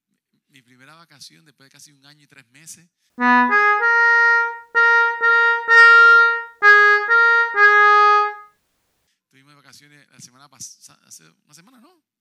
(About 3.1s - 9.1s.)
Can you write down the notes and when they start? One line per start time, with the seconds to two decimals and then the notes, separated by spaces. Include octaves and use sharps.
3.20 B3
3.50 G#4
3.82 A#4
4.76 A#4
5.22 A#4
5.69 A#4
6.63 G#4
7.10 A#4
7.56 G#4